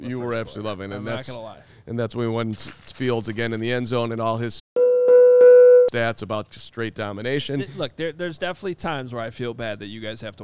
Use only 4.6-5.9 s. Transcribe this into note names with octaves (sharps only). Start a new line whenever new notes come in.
B4
B4
B4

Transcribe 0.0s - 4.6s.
you, you were absolutely loving, and I'm that's not gonna lie. and that's when we went to Fields again in the end zone and all his